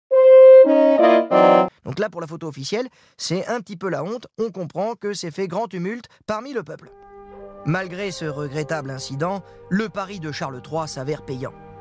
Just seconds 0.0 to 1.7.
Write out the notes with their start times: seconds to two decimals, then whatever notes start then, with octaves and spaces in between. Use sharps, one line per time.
0.12 C5
0.64 C#4 D#4
0.98 A#3 E4 F4 D5 D#5
1.31 E3 F#3 C4 D#4 D5 D#5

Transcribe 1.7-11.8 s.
Donc là, pour la photo officielle, c'est un petit peu la honte. On comprend que c'est fait grand tumulte parmi le peuple. Malgré ce regrettable incident, le pari de Charles III s'avère payant.